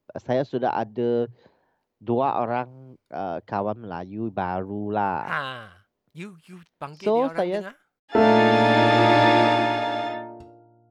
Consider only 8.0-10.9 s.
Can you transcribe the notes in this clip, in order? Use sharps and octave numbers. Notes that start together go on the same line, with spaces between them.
A#2 A3 D4 D#4 G#4 F5 A6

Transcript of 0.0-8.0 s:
saya sudah ada dua orang uh, kawan Melayu baru lah. Ha. You you panggil So, dia orang saya- dengar?